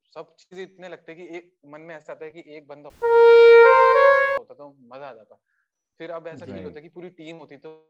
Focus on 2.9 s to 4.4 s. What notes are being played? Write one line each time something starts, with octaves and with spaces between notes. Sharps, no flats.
A#4
C5
C#5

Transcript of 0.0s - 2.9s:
सब चीज़ें इतने लगते हैं कि एक मन में ऐसा आता है कि एक बंदा